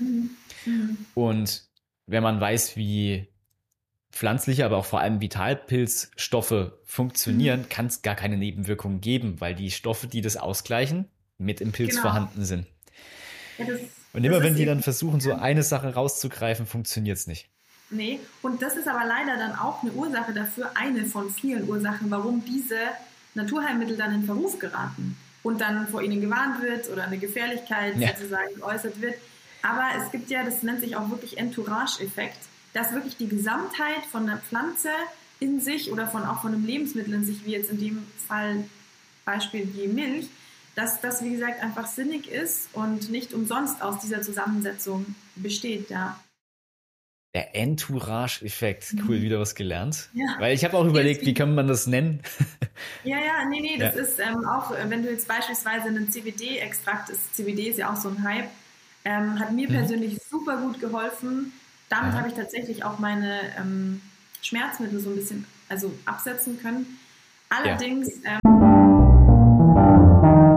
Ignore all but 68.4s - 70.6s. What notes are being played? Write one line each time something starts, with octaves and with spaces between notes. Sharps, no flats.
A3
G2
B1
A#2
E3
G2
F2
D#3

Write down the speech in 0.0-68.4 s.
Mhm. Mhm. Und wenn man weiß, wie pflanzliche, aber auch vor allem Vitalpilzstoffe funktionieren, mhm. kann es gar keine Nebenwirkungen geben, weil die Stoffe, die das ausgleichen, mit im Pilz genau. vorhanden sind. Ja, das, und immer wenn die dann versuchen, so eine Sache rauszugreifen, funktioniert es nicht. Nee, und das ist aber leider dann auch eine Ursache dafür, eine von vielen Ursachen, warum diese Naturheilmittel dann in Verruf geraten und dann vor ihnen gewarnt wird oder eine Gefährlichkeit ja. sozusagen geäußert wird. Aber es gibt ja, das nennt sich auch wirklich Entourage-Effekt, dass wirklich die Gesamtheit von der Pflanze in sich oder von auch von einem Lebensmittel in sich, wie jetzt in dem Fall Beispiel die Milch, dass das, wie gesagt, einfach sinnig ist und nicht umsonst aus dieser Zusammensetzung besteht, ja. Der Entourage-Effekt, cool, mhm. wieder was gelernt. Ja. Weil ich habe auch überlegt, wie kann man das nennen? Ja, ja, nee, nee, das ja. ist ähm, auch, wenn du jetzt beispielsweise einen CBD-Extrakt ist, CBD ist ja auch so ein Hype, ähm, hat mir mhm. persönlich super gut geholfen. Damit habe ich tatsächlich auch meine ähm, Schmerzmittel so ein bisschen also absetzen können. Allerdings ja.